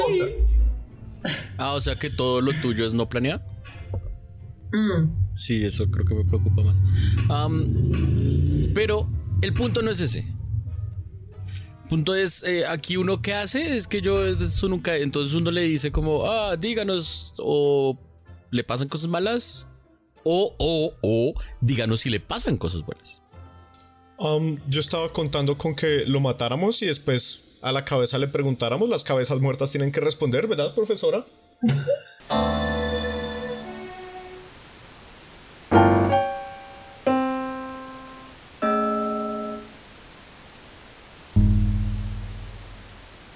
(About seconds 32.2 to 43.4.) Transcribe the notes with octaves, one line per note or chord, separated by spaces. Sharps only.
D#2 D3 A3 C4 B4 A6
F#4
G1 A2 F4 A#4 G5 A5
C#5 G5
C4
A3 C#4 G#4 D#5 E6
F1 G#2